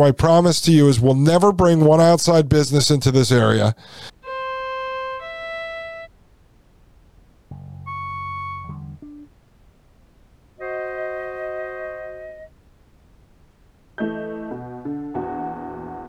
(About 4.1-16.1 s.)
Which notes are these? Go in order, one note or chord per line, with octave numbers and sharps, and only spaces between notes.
C5
E5
F#1
C#6
E2 D3 G3
D4
F#4 C5 D#5
E3 A3 D#5 G6
B2
D3
A#1 E2 F#4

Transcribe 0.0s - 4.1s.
My promise to you is we'll never bring one outside business into this area.